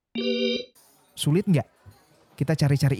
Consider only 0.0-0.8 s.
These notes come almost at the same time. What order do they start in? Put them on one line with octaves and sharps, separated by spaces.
A#3 G4 B4